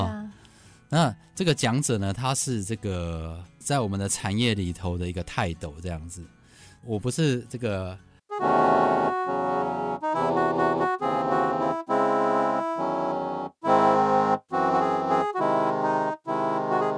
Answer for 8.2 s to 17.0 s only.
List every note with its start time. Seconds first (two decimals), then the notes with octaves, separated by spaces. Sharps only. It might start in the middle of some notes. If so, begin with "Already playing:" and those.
8.31 G#4
8.39 E2 C3 D#3 A3 C#4 F#4
9.26 E2 C#3 F#3 C#4
10.02 D#4
10.14 E2 C3 E3 E4
10.36 F#4
10.58 F#4
10.79 F#4
11.01 D#2 C#3 E3 C4 G#4
11.30 F#4
11.60 E4
11.89 C#3 G#3 C4 E4
12.76 E2 D#3 F#3 C#4
13.63 G#2 D#3 G#3 C4 E4
14.51 F#2 E3 C4 F#4
14.73 F#4
14.80 G#4
15.10 G#4
15.34 F#4
15.39 C3 D#3 G#3 E4
15.83 D#4
16.27 C3 D#3 G#3 E4
16.70 F#4
16.80 G#4